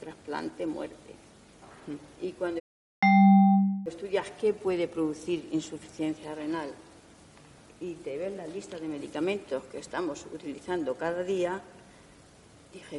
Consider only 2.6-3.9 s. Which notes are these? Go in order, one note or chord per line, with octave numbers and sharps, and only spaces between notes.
G3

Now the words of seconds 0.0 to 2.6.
trasplante, muerte. Y cuando